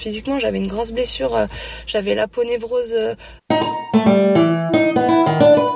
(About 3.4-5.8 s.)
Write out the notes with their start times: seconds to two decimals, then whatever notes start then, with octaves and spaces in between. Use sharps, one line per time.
3.50 D#4
3.61 A#5
3.93 A3
4.06 G3
4.35 E3
4.73 D#4
4.96 B3
5.08 E4
5.26 D#3
5.40 D4
5.57 B4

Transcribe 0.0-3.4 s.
Physiquement j'avais une grosse blessure euh, j'avais la peau névrose euh,